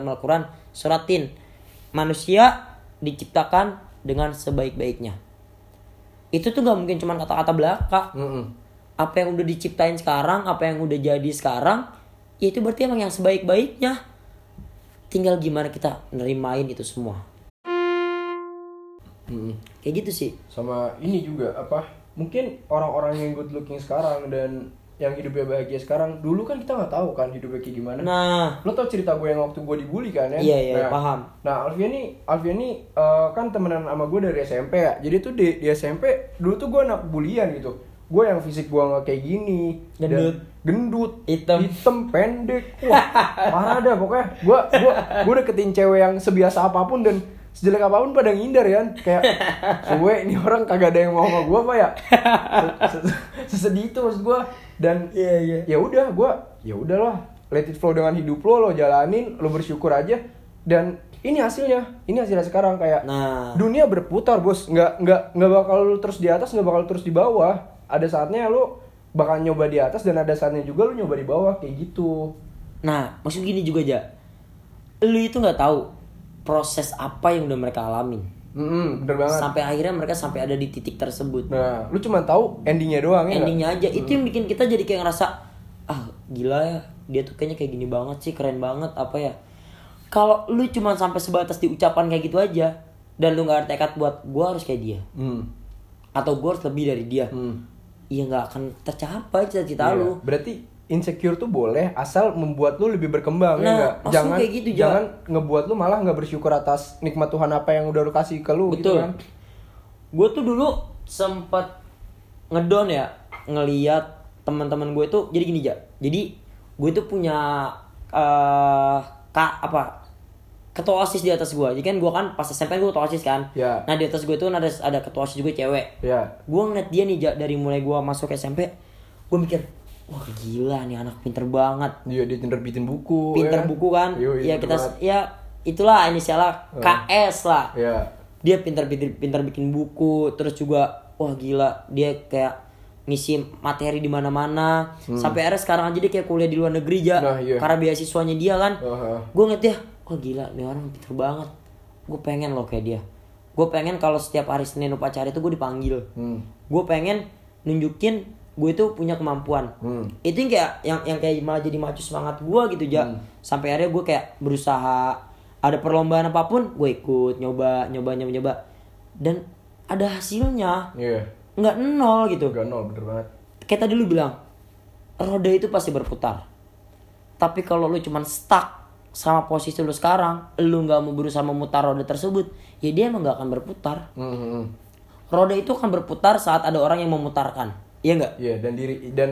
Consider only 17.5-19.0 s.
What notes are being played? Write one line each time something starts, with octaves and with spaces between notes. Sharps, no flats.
F4